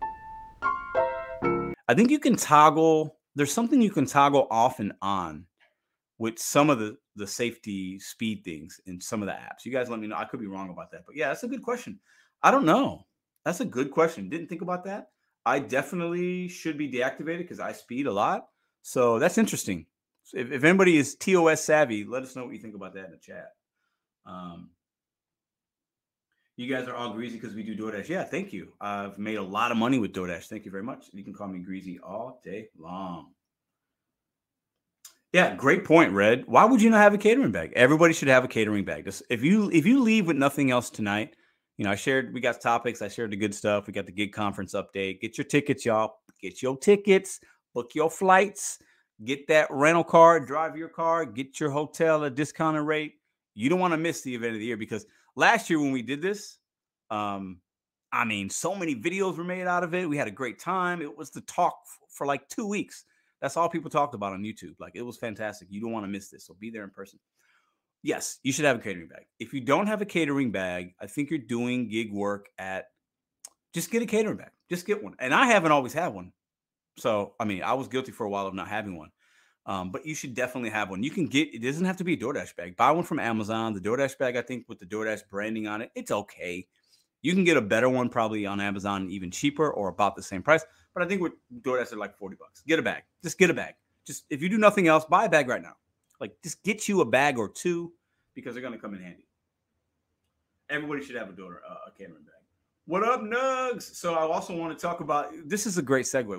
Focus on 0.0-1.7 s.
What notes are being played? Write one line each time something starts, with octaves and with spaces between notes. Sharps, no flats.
A5
C6 C#6 F6
C5 E5 A#5
C#2 F3 A#4 E6 C#7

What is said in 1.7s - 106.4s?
I think you can toggle. There's something you can toggle off and on with some of the the safety speed things in some of the apps. You guys let me know. I could be wrong about that, but yeah, that's a good question. I don't know. That's a good question. Didn't think about that. I definitely should be deactivated because I speed a lot. So that's interesting. So if, if anybody is TOS savvy, let us know what you think about that in the chat. Um, you guys are all greasy because we do DoorDash. Yeah, thank you. I've made a lot of money with DoorDash. Thank you very much. You can call me greasy all day long. Yeah, great point, Red. Why would you not have a catering bag? Everybody should have a catering bag. Just, if you if you leave with nothing else tonight, you know, I shared we got topics. I shared the good stuff. We got the gig conference update. Get your tickets, y'all. Get your tickets. Book your flights. Get that rental car. Drive your car. Get your hotel at a discounted rate. You don't want to miss the event of the year because last year when we did this, um, I mean, so many videos were made out of it. We had a great time. It was the talk for like two weeks. That's all people talked about on YouTube. Like it was fantastic. You don't want to miss this. So be there in person. Yes, you should have a catering bag. If you don't have a catering bag, I think you're doing gig work at just get a catering bag. Just get one. And I haven't always had one. So, I mean, I was guilty for a while of not having one. Um, but you should definitely have one. You can get it doesn't have to be a DoorDash bag. Buy one from Amazon. The DoorDash bag, I think, with the DoorDash branding on it, it's okay. You can get a better one probably on Amazon, even cheaper or about the same price. But I think with DoorDash are like 40 bucks. Get a bag. Just get a bag. Just if you do nothing else, buy a bag right now. Like just get you a bag or two because they're gonna come in handy. Everybody should have a daughter uh, a catering bag. What up, Nugs? So I also want to talk about this is a great segue.